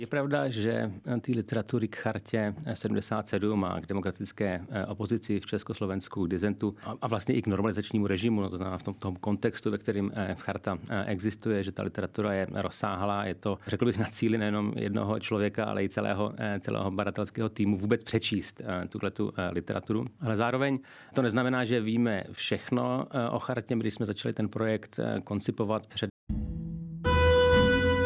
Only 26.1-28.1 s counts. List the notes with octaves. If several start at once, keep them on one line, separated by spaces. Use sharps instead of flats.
E3
E2 B4
F2 C#4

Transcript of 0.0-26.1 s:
Je pravda, že ty literatury k charte 77 a k demokratické eh, opozici v Československu, k dizentu a vlastně i k normalizačnímu režimu, to znamená v tom, tom kontextu, ve kterém eh, charta existuje, že ta literatura je rozsáhlá, je to, řekl bych, na cíli nejenom jednoho člověka, ale i celého, celého badatelského týmu vůbec přečíst tuhle tu literaturu. Ale zároveň to neznamená, že víme všechno, o chartě, když jsme začali ten projekt eh, koncipovat před